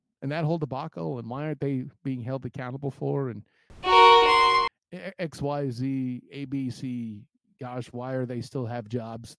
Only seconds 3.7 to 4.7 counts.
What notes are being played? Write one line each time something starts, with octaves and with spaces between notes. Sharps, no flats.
F#4 A#4
C6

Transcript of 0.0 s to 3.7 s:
and that whole debacle and why aren't they being held accountable for and